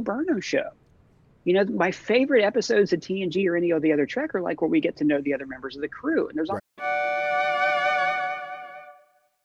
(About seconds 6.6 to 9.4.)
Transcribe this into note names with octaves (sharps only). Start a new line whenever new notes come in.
D5 F#5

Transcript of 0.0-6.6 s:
Burnham show? You know, my favorite episodes of TNG or any of the other Trek are like where we get to know the other members of the crew, and there's Right.